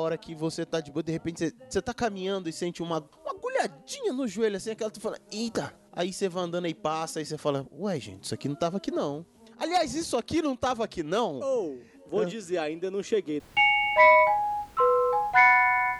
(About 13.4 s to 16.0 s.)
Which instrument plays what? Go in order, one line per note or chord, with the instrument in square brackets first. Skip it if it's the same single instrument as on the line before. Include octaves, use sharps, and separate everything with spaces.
[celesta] G#5 C#7 F7
D#5 B5 B6 C#7
G#5
B4 C6 E6
G#5
F#5 B5 F#6 A6 C7 C#7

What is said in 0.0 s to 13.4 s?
hora que você tá de boa, de repente você, você tá caminhando e sente uma, uma agulhadinha no joelho, assim, aquela tu fala, eita! Aí você vai andando e passa, aí você fala, ué, gente, isso aqui não tava aqui não. Aliás, isso aqui não tava aqui não. Ou, vou Ah. dizer, ainda não cheguei